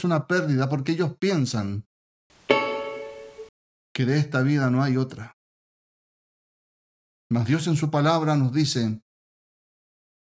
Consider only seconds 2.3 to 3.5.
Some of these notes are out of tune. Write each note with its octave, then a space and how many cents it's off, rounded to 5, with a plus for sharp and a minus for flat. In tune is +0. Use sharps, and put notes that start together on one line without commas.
A4 +0 C#5 +15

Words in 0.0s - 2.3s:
una pérdida porque ellos piensan